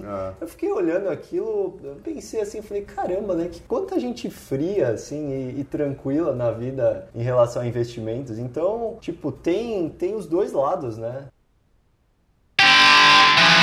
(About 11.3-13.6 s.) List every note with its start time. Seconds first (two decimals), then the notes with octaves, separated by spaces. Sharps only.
12.60 D3 G4
13.38 E3 F3